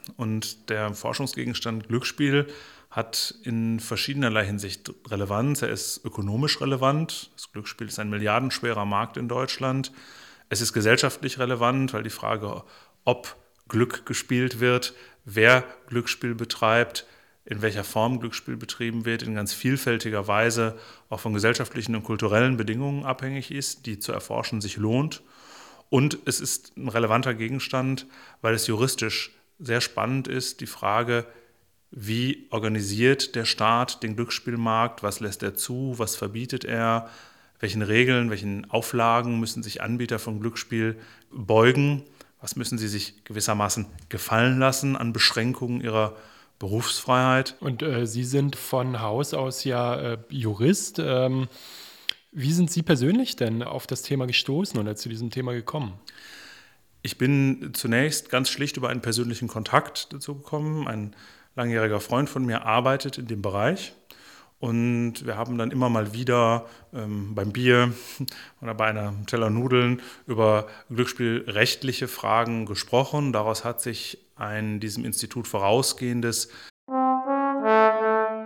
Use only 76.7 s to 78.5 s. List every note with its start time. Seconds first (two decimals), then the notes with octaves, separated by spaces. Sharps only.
76.90 C4
77.26 C#4
77.62 A3
77.99 A3